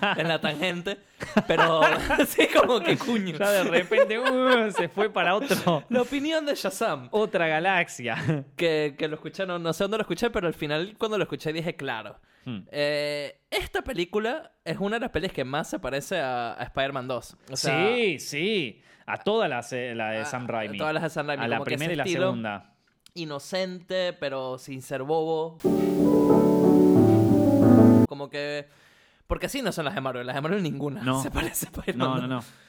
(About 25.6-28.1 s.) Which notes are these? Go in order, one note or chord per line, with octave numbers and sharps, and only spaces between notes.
D3 F#3 A3 G4
D3 F#3 A3
B4
A4
B4
D3 F#3 A3 A4
D3 F#3 A3 F#4
A2 G3 E4
A2 G3 D4
C#4
A2 G3 B3
A3